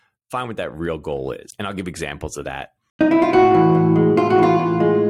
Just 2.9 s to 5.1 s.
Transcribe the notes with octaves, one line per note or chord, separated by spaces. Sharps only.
D#4
E4
F4
A2 F#4
E3
A2
G#3
A2 F4
F#4
E3 F4
A2
G#3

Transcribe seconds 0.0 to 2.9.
find what that real goal is. And I'll give examples of that